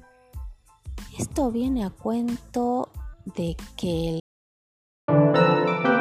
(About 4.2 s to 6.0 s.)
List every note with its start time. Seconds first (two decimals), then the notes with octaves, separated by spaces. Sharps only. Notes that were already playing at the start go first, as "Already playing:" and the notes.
5.08 D3 E3 D4
5.33 F3 C4 A4 B4 A#5 E6
5.67 D6
5.84 A#3 C4 G4 B4 C5 G5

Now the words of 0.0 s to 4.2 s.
Esto viene a cuento de que